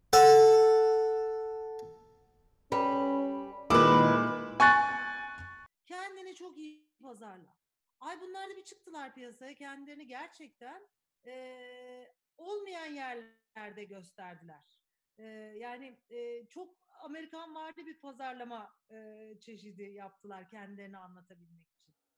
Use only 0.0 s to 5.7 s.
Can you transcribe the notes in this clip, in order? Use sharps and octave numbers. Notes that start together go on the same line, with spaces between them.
A4 F#5
G3 C#4 B4
A#2 D#3 G#3 E4 B4 D6
G#5 C#6 F#6 A6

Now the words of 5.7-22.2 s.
kendini çok iyi pazarla. Ay bunlar da bir çıktılar piyasaya kendilerini gerçekten e, olmayan yerlerde gösterdiler. E, yani e, çok Amerikan vardı bir pazarlama e, çeşidi yaptılar kendilerini anlatabilmek için.